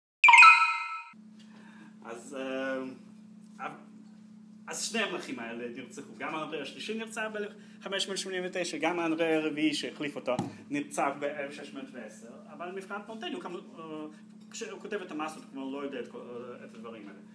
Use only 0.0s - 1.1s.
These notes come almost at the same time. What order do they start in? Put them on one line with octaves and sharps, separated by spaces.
D7 A#5 C7 D#7 E6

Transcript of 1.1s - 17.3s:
אז אה, אז שני המלכים האלה נרצחו, גם האנדרי השלישי נרצח ב-1589, גם האנדרי הרביעי שהחליף אותו נרצח ב-1610, אבל מבחינת כמובן, אה, כשהוא כותב את המסות, הוא כלומר לא יודע את, את הדברים האלה.